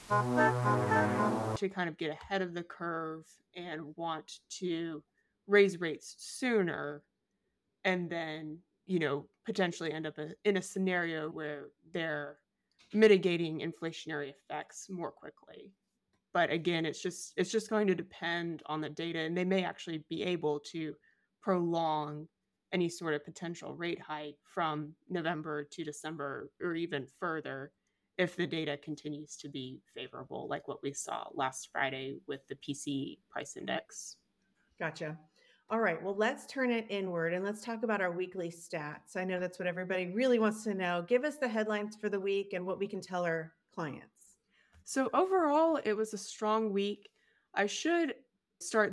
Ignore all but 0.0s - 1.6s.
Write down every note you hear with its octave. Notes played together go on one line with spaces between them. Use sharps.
B2 G#3
D#4 A4
G#2 G#3
D#4 A4
A2 G#3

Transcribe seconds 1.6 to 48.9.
to kind of get ahead of the curve and want to raise rates sooner and then you know potentially end up in a scenario where they're mitigating inflationary effects more quickly but again it's just it's just going to depend on the data and they may actually be able to prolong any sort of potential rate hike from November to December or even further if the data continues to be favorable like what we saw last Friday with the PC price index. Gotcha. All right, well, let's turn it inward and let's talk about our weekly stats. I know that's what everybody really wants to know. Give us the headlines for the week and what we can tell our clients. So, overall, it was a strong week. I should start